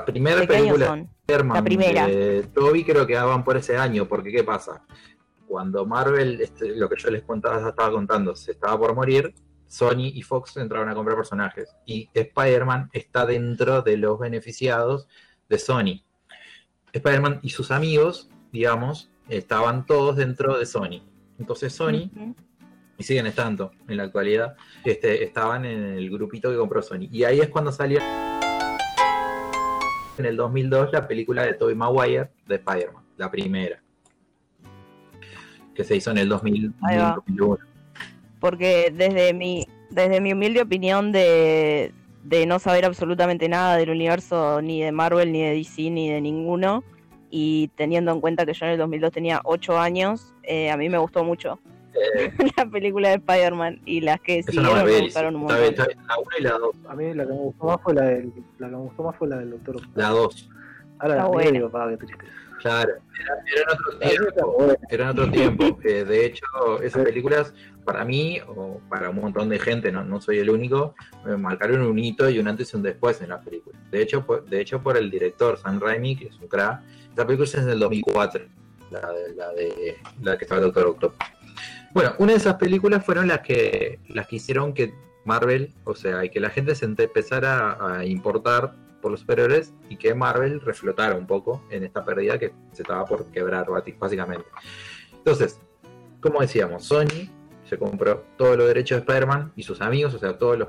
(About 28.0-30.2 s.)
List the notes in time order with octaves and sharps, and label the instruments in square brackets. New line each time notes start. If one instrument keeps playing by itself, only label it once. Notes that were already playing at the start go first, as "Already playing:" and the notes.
Already playing: [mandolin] C#4 E4 A4 F5
F5
F#5
G5
A3 C4 G#4 B5
C6
C#6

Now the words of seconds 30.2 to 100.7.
en el 2002 la película de Tobey Maguire de Spider-Man, la primera, que se hizo en el 2000, Ahí va. 2001. Porque desde mi, desde mi humilde opinión de, de no saber absolutamente nada del universo ni de Marvel, ni de DC, ni de ninguno, y teniendo en cuenta que yo en el 2002 tenía 8 años, eh, a mí me gustó mucho Eh, la película de Spider-Man y las que siguieron me Marvel, gustaron un está bien, montón. está bien, la 1 y la 2. A mí la que me gustó más fue la del, la que me gustó más fue la del Doctor. La 2, Ahora la buena. medio, pa, qué triste. claro. Era, era otro tiempo. buena. Era en otro tiempo. Eh, de hecho, esas películas, para mí, o para un montón de gente, no, no soy el único, me marcaron un hito y un antes y un después en las películas. De hecho, por, de hecho, por el director Sam Raimi, que es un crack, esta película es del 2004, la de la, de, la que está el Doctor Octopus. Bueno, una de esas películas fueron las que, las que hicieron que Marvel, o sea, y que la gente se empezara a importar por los superhéroes y que Marvel reflotara un poco en esta pérdida que se estaba por quebrar básicamente. Entonces, como decíamos, Sony se compró todos los derechos de Spider-Man y sus amigos, o sea, todos los